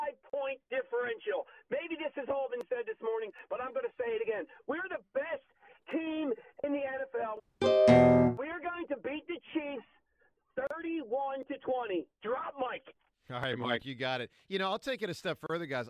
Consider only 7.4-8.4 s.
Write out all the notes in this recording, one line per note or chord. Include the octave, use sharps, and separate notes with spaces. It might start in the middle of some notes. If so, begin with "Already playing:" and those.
G4 C5 D#5
E2 B2